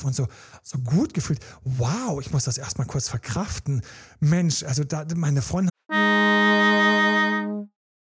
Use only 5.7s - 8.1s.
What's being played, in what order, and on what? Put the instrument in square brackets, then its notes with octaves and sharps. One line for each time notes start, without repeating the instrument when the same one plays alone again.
[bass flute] G#3 [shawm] D#4